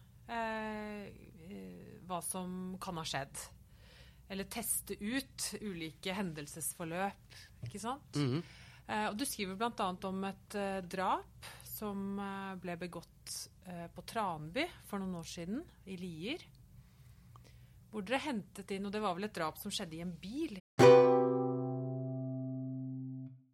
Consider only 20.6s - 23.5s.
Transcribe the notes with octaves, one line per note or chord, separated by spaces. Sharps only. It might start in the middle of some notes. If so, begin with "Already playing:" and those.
C3 F#4 G4 B4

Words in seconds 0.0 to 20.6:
eh, eh, hva som kan ha skjedd. Eller teste ut ulike hendelsesforløp, ikke sant? Mm eh, og du skriver bl.a. om et eh, drap som eh, ble begått på Tranby for noen år siden, i Lier. Hvor dere hentet inn Og det var vel et drap som skjedde i en bil,